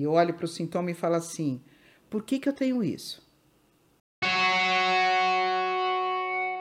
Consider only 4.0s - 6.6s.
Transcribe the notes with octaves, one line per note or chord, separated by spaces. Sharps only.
F#4 C#5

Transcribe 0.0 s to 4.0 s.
Eu olho para o sintoma e falo assim: por que, que eu tenho isso?